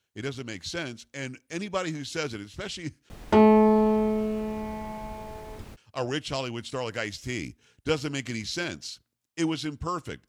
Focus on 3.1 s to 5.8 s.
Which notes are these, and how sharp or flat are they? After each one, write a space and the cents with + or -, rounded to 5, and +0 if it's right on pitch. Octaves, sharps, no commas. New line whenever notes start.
A3 -35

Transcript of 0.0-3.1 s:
It doesn't make sense. And anybody who says it, especially